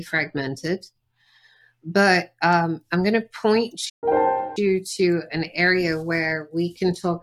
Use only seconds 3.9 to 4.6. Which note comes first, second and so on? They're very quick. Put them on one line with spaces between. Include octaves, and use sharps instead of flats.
A#4 G5 C5 A5